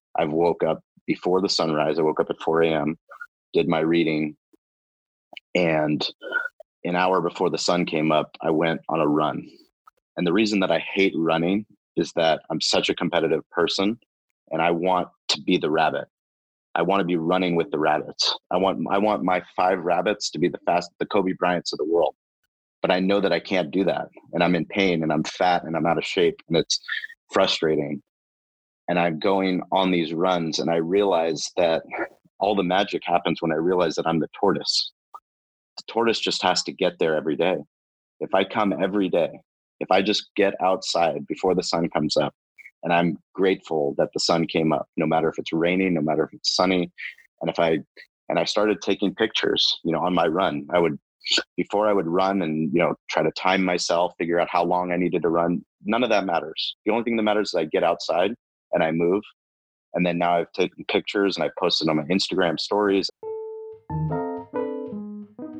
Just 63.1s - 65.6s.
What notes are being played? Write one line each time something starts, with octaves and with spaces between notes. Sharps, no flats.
A4
E2 D#3 A5
C4 A4 D#5 F5 A#5
C4 D4 A4 B4
G#3
B3 D#4